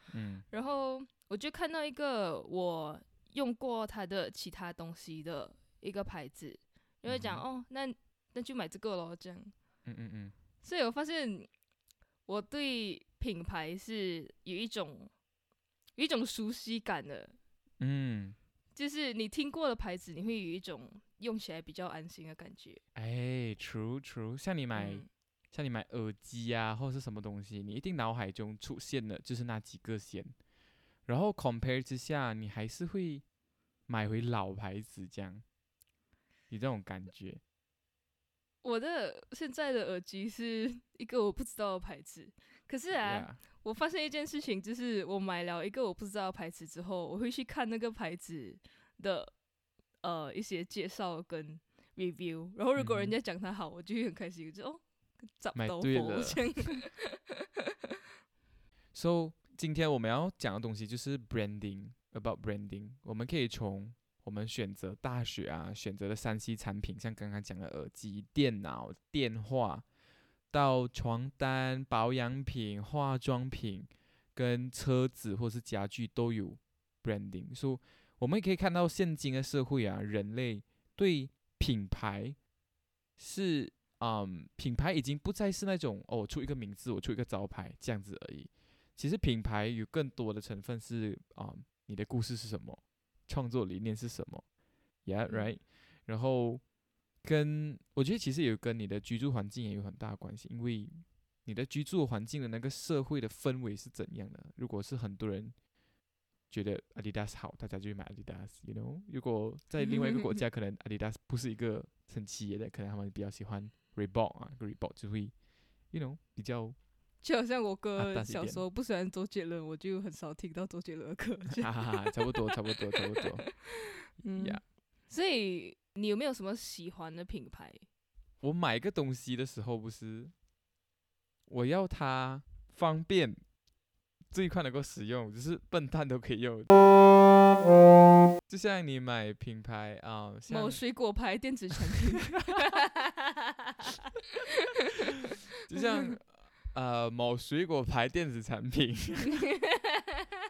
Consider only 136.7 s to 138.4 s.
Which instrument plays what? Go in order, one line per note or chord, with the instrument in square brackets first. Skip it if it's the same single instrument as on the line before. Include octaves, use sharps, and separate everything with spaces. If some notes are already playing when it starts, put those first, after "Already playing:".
Already playing: [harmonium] G3
F3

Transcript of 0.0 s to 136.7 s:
嗯，然后我就看到一个我用过它的其他东西的一个牌子，因为讲哦，那那就买这个咯，这样。嗯嗯嗯。所以我发现我对品牌是有一种有一种熟悉感的。嗯。就是你听过的牌子，你会有一种用起来比较安心的感觉。哎，true true，像你买。像你买耳机啊，或者是什么东西，你一定脑海中出现的就是那几个先，然后 compare 之下，你还是会 买回老牌子这样，有这种感觉。我的现在的耳机是一个我不知道的牌子，可是啊，我发现一件事情，就是我买了一个我不知道的牌子之后，我会去看那个牌子的呃一些介绍跟 review，然后如果人家讲它好，我就会很开心，就哦。找买对了。So，今天我们要讲的东西就是 branding，about branding。我们可以从我们选择大学啊，选择的三 C 产品，像刚刚讲的耳机、电脑、电话，到床单、保养品、化妆品，跟车子或是家具都有 branding。所以，我们也可以看到现今的社会啊，人类对品牌是。嗯，品牌已经不再是那种哦，出一个名字，我出一个招牌这样子而已。其实品牌有更多的成分是啊，你的故事是什么，创作理念是什么，Yeah right。然后跟我觉得其实也跟你的居住环境也有很大的关系，因为你的居住环境的那个社会的氛围是怎样的。如果是很多人 觉得 Adidas 好，大家就会买 Adidas，you know。如果在另外一个国家，可能 Adidas 不是一个很企业的，可能他们比较喜欢。Reebok 啊，Reebok 就会，you know，比较，就好像我哥小时候不喜欢周杰伦，我就很少听到周杰伦的歌。哈哈哈，差不多，差不多，差不多。嗯，所以你有没有什么喜欢的品牌？我买个东西的时候，不是我要它方便，最快能够使用，就是笨蛋都可以用。